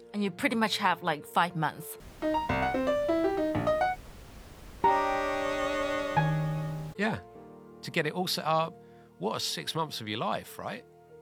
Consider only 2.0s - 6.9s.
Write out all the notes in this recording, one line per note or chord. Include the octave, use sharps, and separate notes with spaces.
D#4
A#5
C2
F#5
C4
D5
E4
G4
D#4
A#1
D#5
F#5
D4 G4 C#5 D#5 A#5
D#3 G#5